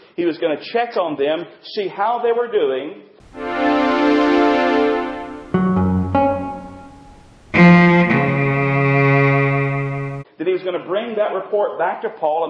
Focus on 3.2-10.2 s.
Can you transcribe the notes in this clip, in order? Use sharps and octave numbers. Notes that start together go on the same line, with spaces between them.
C4 D4 F4 A4
F#3
F#2
C#4
F3
C#3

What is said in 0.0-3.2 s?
He was going to check on them, see how they were doing.